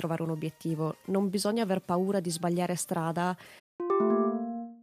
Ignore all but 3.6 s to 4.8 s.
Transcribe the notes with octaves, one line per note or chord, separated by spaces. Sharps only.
F4
G4
A3
A#3